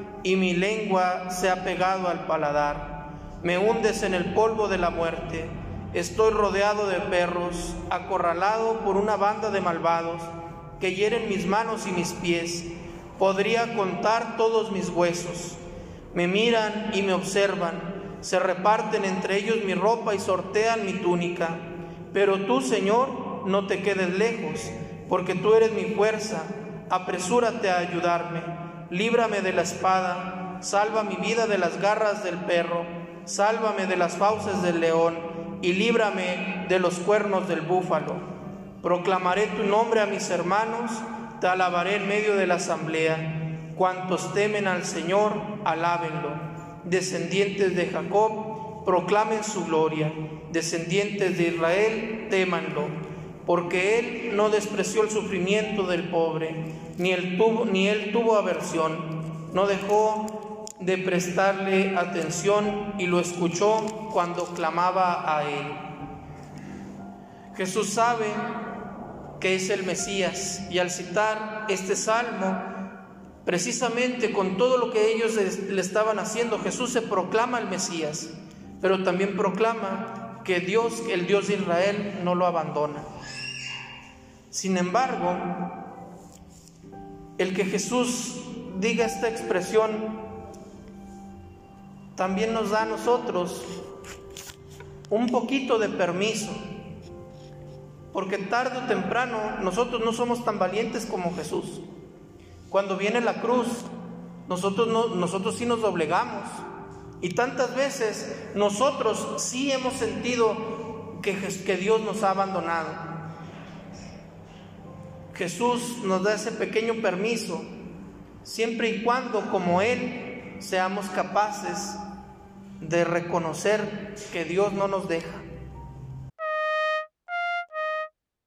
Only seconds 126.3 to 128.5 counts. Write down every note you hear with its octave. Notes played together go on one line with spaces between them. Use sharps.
D#5
F5
D#5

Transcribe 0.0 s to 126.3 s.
y mi lengua se ha pegado al paladar. Me hundes en el polvo de la muerte. Estoy rodeado de perros, acorralado por una banda de malvados que hieren mis manos y mis pies podría contar todos mis huesos. Me miran y me observan, se reparten entre ellos mi ropa y sortean mi túnica. Pero tú, Señor, no te quedes lejos, porque tú eres mi fuerza. Apresúrate a ayudarme, líbrame de la espada, salva mi vida de las garras del perro, sálvame de las fauces del león y líbrame de los cuernos del búfalo. Proclamaré tu nombre a mis hermanos te alabaré en medio de la asamblea. Cuantos temen al Señor, alábenlo. Descendientes de Jacob, proclamen su gloria. Descendientes de Israel, témanlo. Porque Él no despreció el sufrimiento del pobre, ni él tuvo, ni él tuvo aversión. No dejó de prestarle atención y lo escuchó cuando clamaba a Él. Jesús sabe que es el Mesías. Y al citar este salmo, precisamente con todo lo que ellos le estaban haciendo, Jesús se proclama el Mesías, pero también proclama que Dios, el Dios de Israel, no lo abandona. Sin embargo, el que Jesús diga esta expresión también nos da a nosotros un poquito de permiso porque tarde o temprano nosotros no somos tan valientes como Jesús. Cuando viene la cruz, nosotros, no, nosotros sí nos doblegamos. Y tantas veces nosotros sí hemos sentido que, que Dios nos ha abandonado. Jesús nos da ese pequeño permiso, siempre y cuando como Él seamos capaces de reconocer que Dios no nos deja.